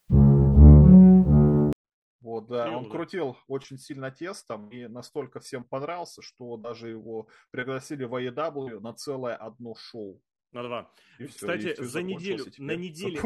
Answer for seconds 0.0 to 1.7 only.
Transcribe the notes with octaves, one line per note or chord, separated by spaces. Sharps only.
C#2
D2
F#3
D2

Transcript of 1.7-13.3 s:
Вот, да, он крутил очень сильно тестом и настолько всем понравился, что даже его пригласили в AEW на целое одно шоу. На два. И Кстати, все, за неделю, на неделе...